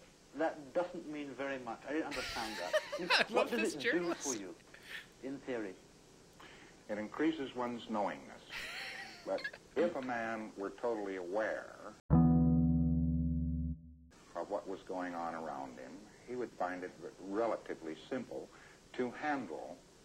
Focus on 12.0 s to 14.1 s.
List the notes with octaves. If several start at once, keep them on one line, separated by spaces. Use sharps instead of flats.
D2 E3 B3